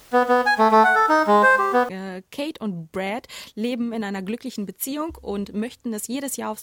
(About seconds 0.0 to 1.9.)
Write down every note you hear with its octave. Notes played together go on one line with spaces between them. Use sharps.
B3
B3
G#5
A3
A3
F#5
A4
D#4
G#3
C5
G4
B3